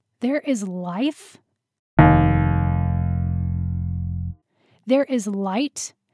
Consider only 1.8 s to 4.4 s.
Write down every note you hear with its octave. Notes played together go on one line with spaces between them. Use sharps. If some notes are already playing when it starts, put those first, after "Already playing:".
F1 D#2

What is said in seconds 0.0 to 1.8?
there is life,